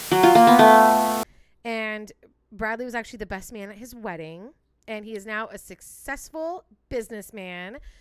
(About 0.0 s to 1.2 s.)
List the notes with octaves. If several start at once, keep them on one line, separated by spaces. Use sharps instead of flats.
F#3
F4
A#3
B3
A3